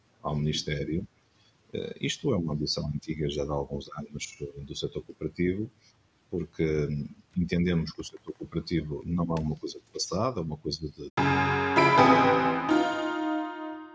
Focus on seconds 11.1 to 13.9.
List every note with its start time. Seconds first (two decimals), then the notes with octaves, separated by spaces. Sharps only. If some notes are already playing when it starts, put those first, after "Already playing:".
11.17 F#2 C#3
11.76 C#3 F3 E5 B5 D7
11.98 A1 C4 B4 G#5 D#6 C#7
12.69 D#4 F4